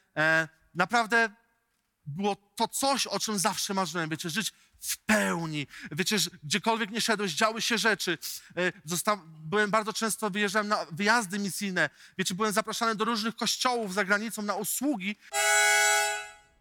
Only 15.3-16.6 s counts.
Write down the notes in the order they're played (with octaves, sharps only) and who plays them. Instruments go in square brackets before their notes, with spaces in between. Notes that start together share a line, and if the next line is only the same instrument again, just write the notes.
[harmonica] G#4 E5 F#5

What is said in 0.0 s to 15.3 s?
e, naprawdę było to coś, o czym zawsze marzyłem, wiecie, żyć w pełni. Wiecie, gdziekolwiek nie szedłeś, działy się rzeczy. E, byłem bardzo często, wyjeżdżałem na wyjazdy misyjne. Wiecie, byłem zapraszany do różnych kościołów za granicą na usługi